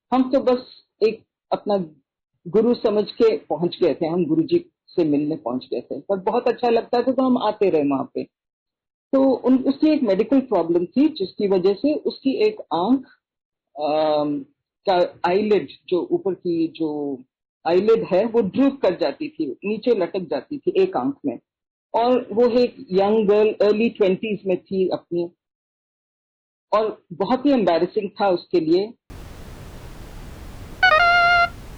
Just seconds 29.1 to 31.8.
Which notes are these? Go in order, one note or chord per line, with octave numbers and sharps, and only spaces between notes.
F#5
D#5
F5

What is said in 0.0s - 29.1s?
हम तो बस एक अपना गुरु समझ के पहुँच गए थे, हम गुरु जी से मिलने पहुँच गए थे। पर बहुत अच्छा लगता था तो हम आते रहे वहाँ पे। तो उन, उसकी एक मेडिकल प्रॉब्लम थी, जिसकी वजह से उसकी एक आँख का आईलिड जो ऊपर की जो आईलिड है, वो ड्रूप कर जाती थी, नीचे लटक जाती थी एक आँख में। और वो एक यंग गर्ल अर्ली ट्वेंटीज में थी अपनी। और बहुत ही एम्बेरसिंग था उसके लिए।